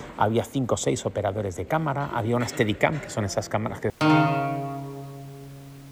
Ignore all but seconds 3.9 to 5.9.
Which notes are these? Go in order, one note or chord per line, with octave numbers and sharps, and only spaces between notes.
D#3
C#3